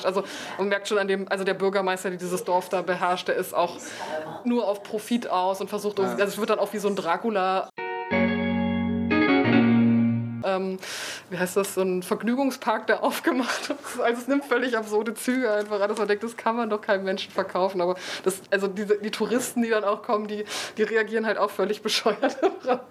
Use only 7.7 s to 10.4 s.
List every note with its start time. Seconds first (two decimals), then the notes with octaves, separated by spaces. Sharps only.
7.78 F#4 A#4
8.11 F#2 F#3 A#3 G#4 C#5
8.28 G#4 C#5
9.11 D#4 G#4
9.21 G#4
9.28 C#4 F#4
9.44 A#2 A#3 D#4
9.53 C#4 F#4